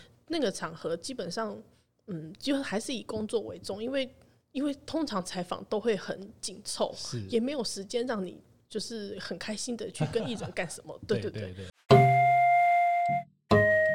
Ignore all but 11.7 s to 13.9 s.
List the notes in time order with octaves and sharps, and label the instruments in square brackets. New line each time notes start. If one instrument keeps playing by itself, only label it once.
[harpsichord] C3 [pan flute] F5
[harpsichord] G#2 [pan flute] D#5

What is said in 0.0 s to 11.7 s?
那个场合基本上，嗯，就还是以工作为重，因为因为通常采访都会很紧凑，也没有时间让你就是很开心的去跟艺人干什么，对 对对，